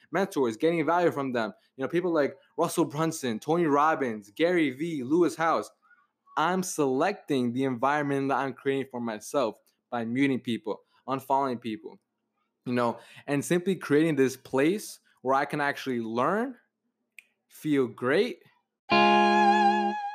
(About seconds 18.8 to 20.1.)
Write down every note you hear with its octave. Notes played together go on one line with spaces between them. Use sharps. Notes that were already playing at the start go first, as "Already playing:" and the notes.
G#3 F4 G#5